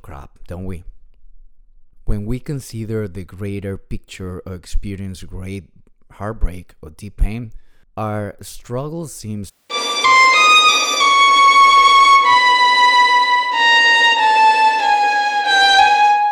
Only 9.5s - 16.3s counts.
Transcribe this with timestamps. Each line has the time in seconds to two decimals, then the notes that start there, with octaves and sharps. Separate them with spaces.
9.72 D6
10.04 C6
10.36 D#6
10.69 D6
11.00 C#6
12.27 B5
13.55 A#5
14.20 A5
14.83 G#5
15.47 G5
15.79 G#5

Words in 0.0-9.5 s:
crap, don't we? When we consider the greater picture or experience great heartbreak or deep pain, our struggle seems